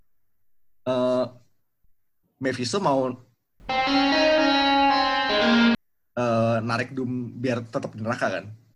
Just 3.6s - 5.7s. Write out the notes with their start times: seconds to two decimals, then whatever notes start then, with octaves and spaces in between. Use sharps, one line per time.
3.69 C4
3.87 C#4
4.12 D#4
4.38 C#4
4.90 C4
5.29 G#3
5.41 A#3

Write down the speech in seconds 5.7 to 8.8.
eh, narik Doom biar tetap di neraka kan.